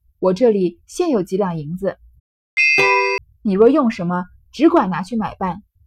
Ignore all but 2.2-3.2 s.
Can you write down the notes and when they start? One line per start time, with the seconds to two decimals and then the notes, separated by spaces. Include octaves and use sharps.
2.57 C7 D#7 E7
2.78 G4 B4